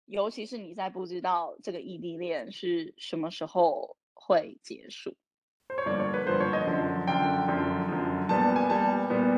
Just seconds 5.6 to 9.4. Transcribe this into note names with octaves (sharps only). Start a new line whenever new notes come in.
C5
C#5
G2 D3 F3 A#3 D5
C#5
B4
G2 D3 F3 A#3 C5
C#5
D#5
F#2 D3 F3
F#2 D3 F3 G5
F#2 D3 F3
F#2 D3 F3
A#2 G3 B3 A5
G#5
A#2 G3 B3 A5
A#2 G3 B3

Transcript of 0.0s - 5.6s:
尤其是你在不知道这个异地恋是什么时候会结束，